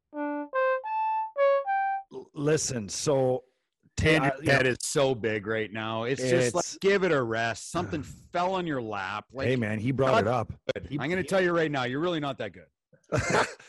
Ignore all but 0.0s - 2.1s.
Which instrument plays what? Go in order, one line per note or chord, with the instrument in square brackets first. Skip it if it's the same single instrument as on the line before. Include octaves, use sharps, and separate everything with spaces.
[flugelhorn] D4
C5
A5
C#5
G5